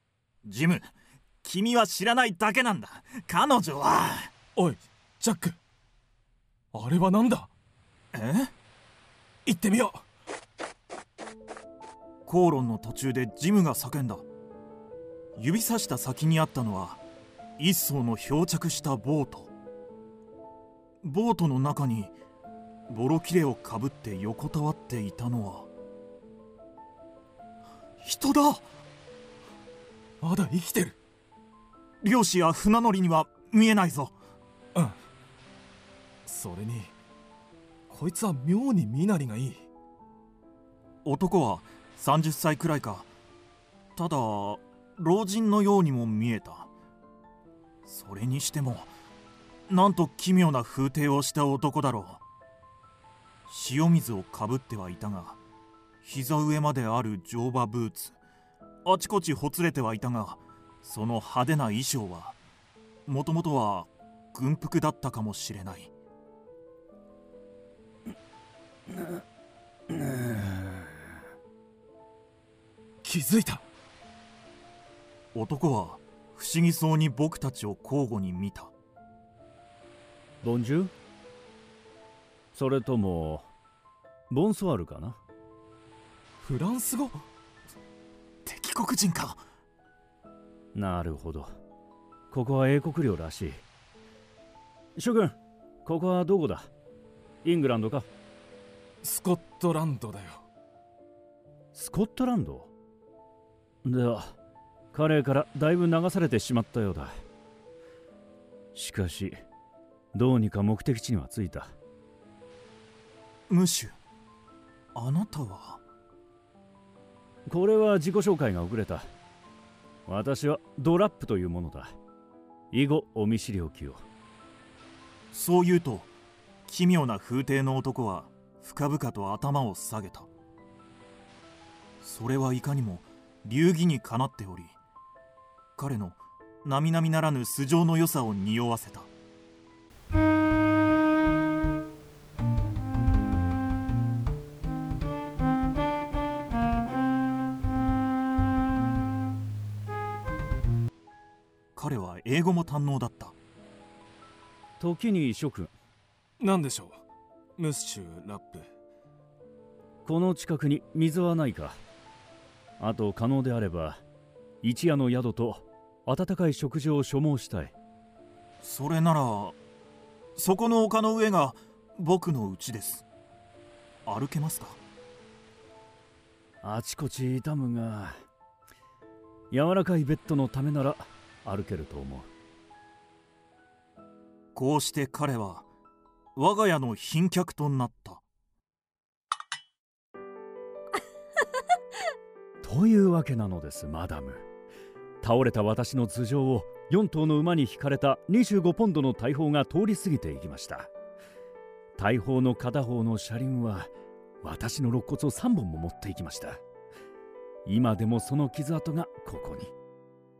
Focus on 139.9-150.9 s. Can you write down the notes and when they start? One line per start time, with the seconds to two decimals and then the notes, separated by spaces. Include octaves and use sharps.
140.10 F2
140.14 G2 D#4
140.51 G#2
140.89 D3
141.26 D#3
141.64 D3
142.38 A#2 D4
142.57 G#2
142.76 G#2 C4
142.94 A#2
143.07 G2
143.14 G#2
143.32 F2
143.51 G2
143.70 G2
143.89 A#2
144.26 D3
144.63 D#3 C4
144.91 C3
145.01 D3 D4
145.38 D#3 C4
145.63 D#3
145.76 D3 D4
146.14 C3 D4
146.51 C3 A#3
146.62 D3
146.72 C3
146.89 C4
147.64 G#2 C4
147.75 A#2
147.88 G#2
148.38 G2
148.57 G#2
148.69 G#2
148.76 A#2
148.95 G#2
149.88 G#4
150.26 D#3 C5
150.39 D3
150.51 C3
150.64 A#2